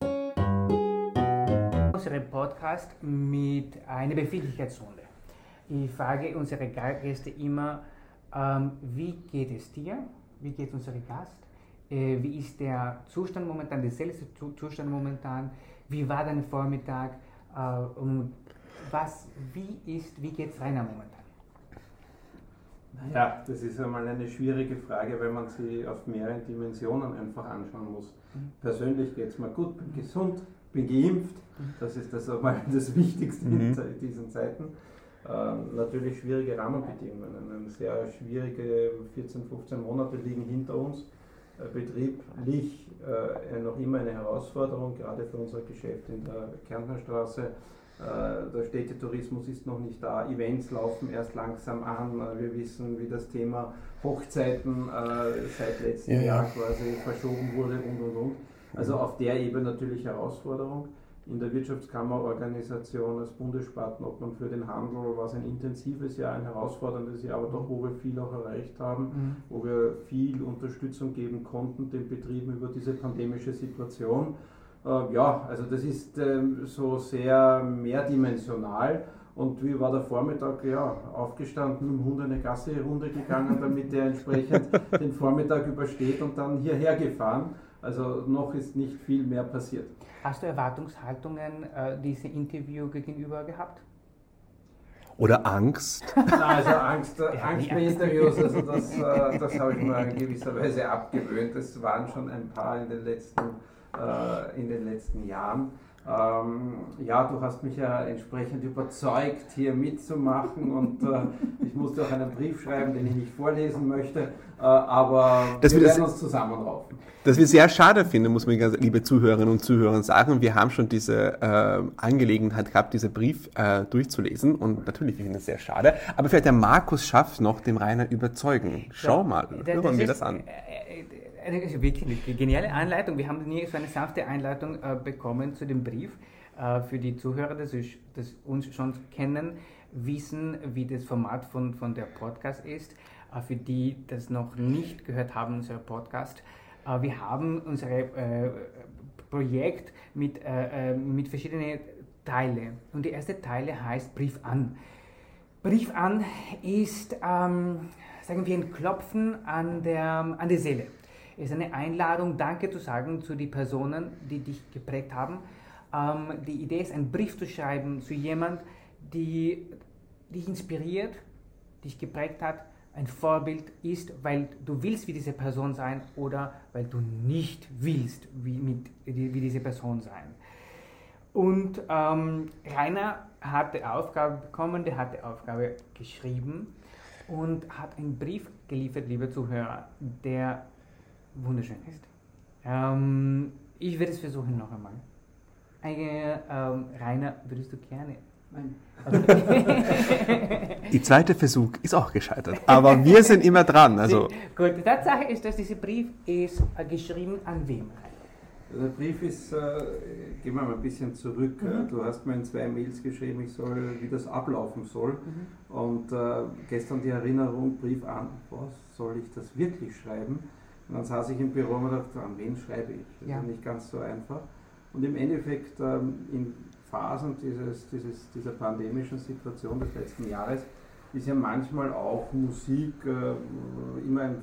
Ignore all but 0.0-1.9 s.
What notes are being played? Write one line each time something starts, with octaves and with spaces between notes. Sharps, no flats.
C#4
G2
G#4
B2
G#2
E2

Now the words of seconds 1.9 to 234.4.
unseren Podcast mit einer Befindlichkeitsrunde. Ich frage unsere Gäste immer, ähm, wie geht es dir? Wie geht es unserem Gast? Äh, wie ist der Zustand momentan, der selbst Zustand momentan? Wie war dein Vormittag? Äh, und was, wie ist, wie geht es Rainer momentan? Ja, das ist einmal eine schwierige Frage, weil man sie auf mehreren Dimensionen einfach anschauen muss. Mhm. Persönlich geht es mir gut, bin gesund, bin geimpft. Mhm. Das ist das einmal das Wichtigste mhm. in diesen Zeiten. Ähm, natürlich schwierige Rahmenbedingungen. Eine sehr schwierige 14, 15 Monate liegen hinter uns. Äh, betrieblich äh, noch immer eine Herausforderung, gerade für unser Geschäft in der Kärntnerstraße. Äh, der Städtetourismus ist noch nicht da, Events laufen erst langsam an. Äh, wir wissen, wie das Thema Hochzeiten äh, seit letztem ja, Jahr quasi verschoben wurde und und und. Also auf der Ebene natürlich Herausforderung in der Wirtschaftskammerorganisation als Bundespartner für den Handel war es ein intensives Jahr, ein herausforderndes Jahr, aber doch, wo wir viel auch erreicht haben, mhm. wo wir viel Unterstützung geben konnten den Betrieben über diese pandemische Situation. Äh, ja, also das ist ähm, so sehr mehrdimensional. Und wie war der Vormittag? Ja, aufgestanden, dem Hund eine Gasse-Runde gegangen, damit er entsprechend den Vormittag übersteht und dann hierher gefahren. Also noch ist nicht viel mehr passiert. Hast du Erwartungshaltungen äh, diesem Interview gegenüber gehabt? Oder Angst? Nein, also Angst, äh, Angst bei Interviews, also das, äh, das habe ich mir in gewisser Weise abgewöhnt. Es waren schon ein paar in den letzten, äh, in den letzten Jahren. Ähm, ja, du hast mich ja entsprechend überzeugt, hier mitzumachen und äh, ich musste auch einen Brief schreiben, den ich nicht vorlesen möchte, äh, aber das wir werden uns zusammenraufen. Das wir sehr schade finden, muss man ganz liebe Zuhörerinnen und Zuhörer sagen. Wir haben schon diese äh, Angelegenheit gehabt, diesen Brief äh, durchzulesen und natürlich finden wir das sehr schade. Aber vielleicht der Markus schafft noch, dem Rainer überzeugen. Schau mal, hören wir das an. Eine wirklich geniale Einleitung. Wir haben nie so eine sanfte Einleitung äh, bekommen zu dem Brief. Äh, für die Zuhörer, die das uns schon kennen, wissen, wie das Format von, von der Podcast ist. Äh, für die das noch nicht gehört haben, unser Podcast. Äh, wir haben unser äh, Projekt mit, äh, mit verschiedenen Teilen. Und die erste Teile heißt Brief an. Brief an ist, ähm, sagen wir, ein Klopfen an der, an die Seele ist eine Einladung, Danke zu sagen zu den Personen, die dich geprägt haben. Ähm, die Idee ist, einen Brief zu schreiben zu jemand, die dich inspiriert, dich geprägt hat, ein Vorbild ist, weil du willst wie diese Person sein oder weil du nicht willst wie, mit, wie diese Person sein. Und ähm, Rainer hat die Aufgabe bekommen, der hat die Aufgabe geschrieben und hat einen Brief geliefert, liebe Zuhörer, der wunderschön ist. Ähm, ich werde es versuchen noch einmal. Eine, ähm, Rainer, würdest du gerne? Nein. Okay. Die zweite Versuch ist auch gescheitert, aber wir sind immer dran. Also. Gut, die Tatsache ist, dass dieser Brief ist äh, geschrieben an wem? Der Brief ist, äh, gehen wir mal ein bisschen zurück. Mhm. Du hast mir in zwei Mails geschrieben, ich soll, wie das ablaufen soll. Mhm. Und äh, gestern die Erinnerung, Brief an, was soll ich das wirklich schreiben? Und dann saß ich im Büro und dachte, an wen schreibe ich? Das ja. nicht ganz so einfach. Und im Endeffekt ähm, in Phasen dieses, dieses, dieser pandemischen Situation des letzten Jahres ist ja manchmal auch Musik äh, immer ein